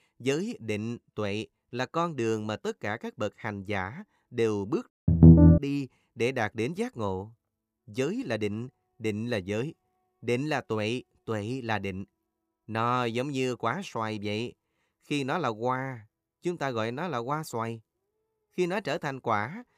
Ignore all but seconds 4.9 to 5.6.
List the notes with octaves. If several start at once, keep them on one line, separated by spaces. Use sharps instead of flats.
E2
E2
D4